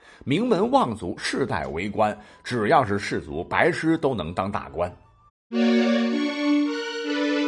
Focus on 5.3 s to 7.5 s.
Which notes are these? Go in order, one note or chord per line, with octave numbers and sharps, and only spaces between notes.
A#3 F#4 C#5 D5
D4 C#6
A#4 F#6
D4 A4 B4